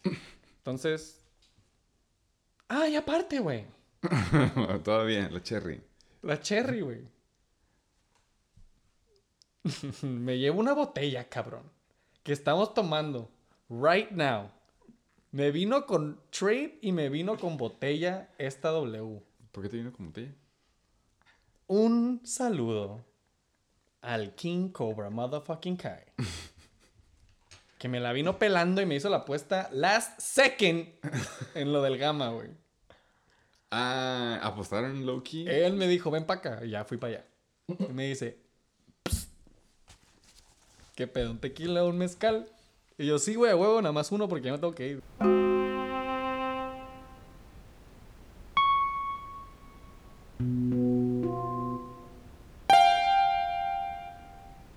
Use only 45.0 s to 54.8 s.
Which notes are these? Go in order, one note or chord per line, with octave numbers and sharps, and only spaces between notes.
G#3 C4 F#4
C#6
B2
B3
F4
F5 G5